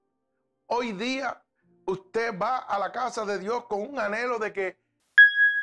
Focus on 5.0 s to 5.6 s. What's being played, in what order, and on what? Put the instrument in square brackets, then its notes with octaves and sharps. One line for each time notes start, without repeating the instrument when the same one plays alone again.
[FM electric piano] G#6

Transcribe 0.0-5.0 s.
Hoy día usted va a la casa de Dios con un anhelo de que